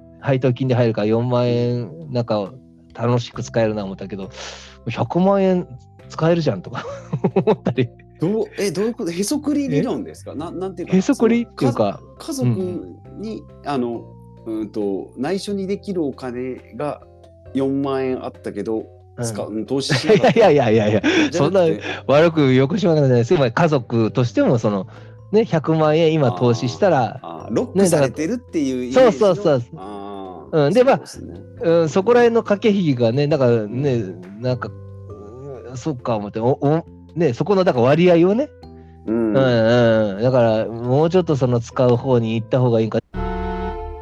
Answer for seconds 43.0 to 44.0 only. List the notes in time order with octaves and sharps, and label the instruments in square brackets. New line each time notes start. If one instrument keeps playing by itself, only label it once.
[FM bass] D#1 [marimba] D2 E6 [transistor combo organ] F#3 [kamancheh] F4 A4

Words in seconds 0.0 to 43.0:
配当金で入るから4万円なんか 楽しく使えるな思ったけど 100万円 使えるじゃんとか思ったり。どうえどういうこと？へそくり理論ですか？ななんていうかへそくりっていうか家族に、うん、あのうんと内緒にできるお金が 4万円あったけど 使う、うん、投資しなかった。いやいやいやいや。そんな悪くよくしまないです。家族としてもその ね、100万円今投資したら。ロックされてるっていうね、そうそうそう。う。ん、で、まあ、そ、ね。うん、そこら辺の駆け引きがね、だからね、うん、なんか、うん、そっか思って、おおね、そこのだから割合をね、うん、うんうん。だからもうちょっとその使う方に行った方がいいか。